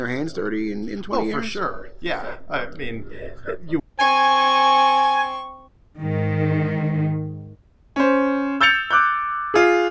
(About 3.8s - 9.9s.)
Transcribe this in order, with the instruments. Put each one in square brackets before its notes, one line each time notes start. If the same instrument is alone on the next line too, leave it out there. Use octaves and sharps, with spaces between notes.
[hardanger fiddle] C4 C#6 [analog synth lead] G#5
[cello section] G#2 D#3
[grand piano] C#4 C5
E6 G6 A6 C#7 F7
D6 F#6 G6
F4 G#4